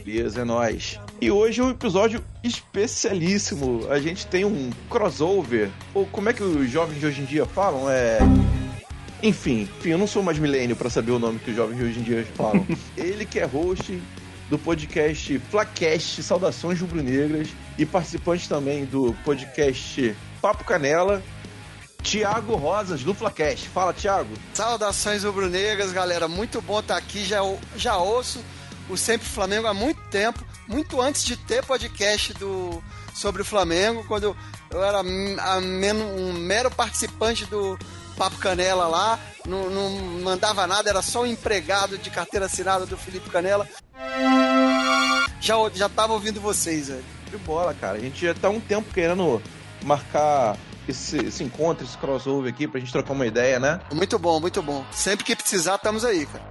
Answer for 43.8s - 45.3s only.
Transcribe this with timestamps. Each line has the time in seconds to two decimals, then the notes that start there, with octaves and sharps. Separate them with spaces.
43.93 C4 E5
44.57 C#6 D6 F6